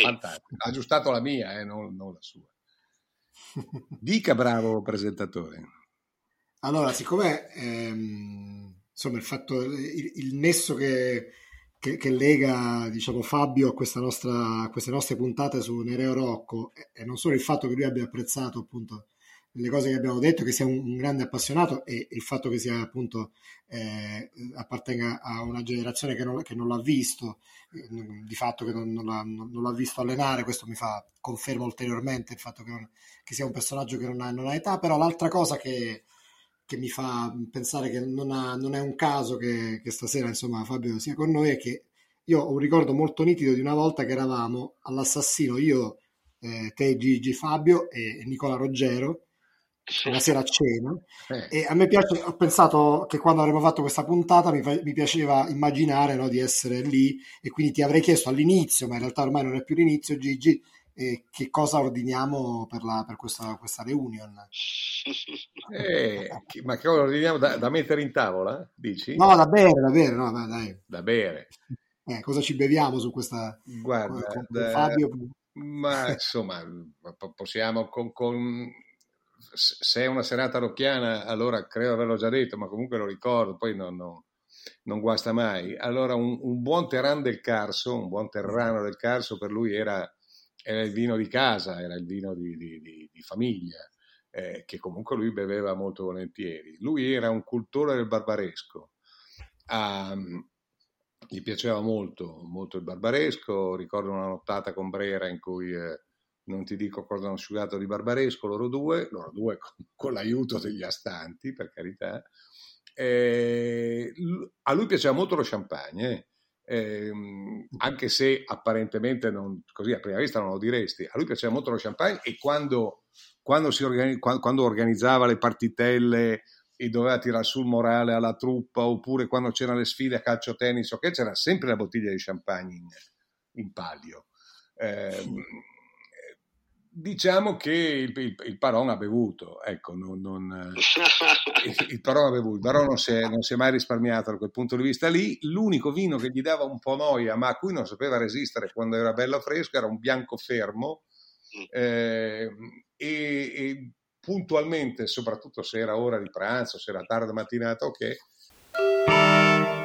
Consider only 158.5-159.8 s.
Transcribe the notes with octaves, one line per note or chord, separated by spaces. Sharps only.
G4 E5 F6
D#3 G3 A4 A#4 B5 D6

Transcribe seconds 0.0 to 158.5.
fantastico. Ha aggiustato la mia, eh, non, non la sua. Dica bravo presentatore. Allora, siccome ehm, insomma il fatto, il, il nesso che, che, che, lega diciamo, Fabio a, questa nostra, a queste nostre puntate su Nereo Rocco e non solo il fatto che lui abbia apprezzato appunto le cose che abbiamo detto, che sia un, un grande appassionato e il fatto che sia appunto eh, appartenga a una generazione che non, che non l'ha visto, eh, di fatto che non, non, l'ha, non, l'ha, visto allenare, questo mi fa conferma ulteriormente il fatto che, che sia un personaggio che non ha, ha età, però l'altra cosa che, che mi fa pensare che non, ha, è un caso che, che, stasera insomma Fabio sia con noi è che io ho un ricordo molto nitido di una volta che eravamo all'assassino io, eh, te Gigi Fabio e Nicola Ruggero una sera a cena eh. e a me piace, ho pensato che quando avremmo fatto questa puntata mi, mi piaceva immaginare no, di essere lì e quindi ti avrei chiesto all'inizio, ma in realtà ormai non è più l'inizio Gigi, eh, che cosa ordiniamo per, la, per questa, questa reunion. Eh, ma che cosa ordiniamo da, da, mettere in tavola, dici? No, da bere, da bere, no, dai. Da bere. Eh, cosa ci beviamo su questa... Guarda, con, con Fabio? Ma insomma, possiamo con, con se è una serata rocchiana, allora credo averlo già detto, ma comunque lo ricordo, poi non, non, non guasta mai. Allora, un, un, buon terran del Carso, un buon terrano del Carso, per lui era, era il vino di casa, era il vino di, di, di, di famiglia, eh, che comunque lui beveva molto volentieri. Lui era un cultore del barbaresco. Um, gli piaceva molto, molto il barbaresco. Ricordo una nottata con Brera in cui eh, non ti dico cosa hanno asciugato di Barbaresco, loro due, loro due con, con l'aiuto degli astanti, per carità. Eh, a lui piaceva molto lo champagne, eh, anche se apparentemente non, così a prima vista non lo diresti, a lui piaceva molto lo champagne e quando, quando, organi- quando organizzava le partitelle e doveva tirare sul morale alla truppa, oppure quando c'erano le sfide a calcio tennis, okay, c'era sempre la bottiglia di champagne in, in palio. Eh, Diciamo che il, il, il, Paron ha bevuto, ecco, non, non, il, il, Paron ha bevuto, il Paron non si, è, non si, è, mai risparmiato da quel punto di vista lì. L'unico vino che gli dava un po' noia, ma a cui non sapeva resistere quando era bello fresco, era un bianco fermo eh, e, e, puntualmente, soprattutto se era ora di pranzo, se era tarda mattinata, ok,